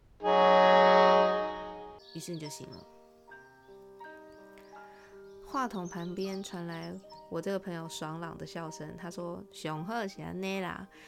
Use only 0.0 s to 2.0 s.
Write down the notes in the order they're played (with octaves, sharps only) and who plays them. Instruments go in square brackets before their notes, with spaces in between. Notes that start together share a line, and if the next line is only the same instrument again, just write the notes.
[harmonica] F#3 D#4 G#4